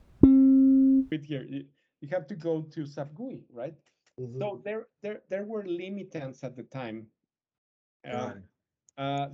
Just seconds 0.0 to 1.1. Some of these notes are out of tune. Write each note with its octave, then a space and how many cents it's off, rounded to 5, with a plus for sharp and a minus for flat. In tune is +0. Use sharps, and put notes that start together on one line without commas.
C4 +35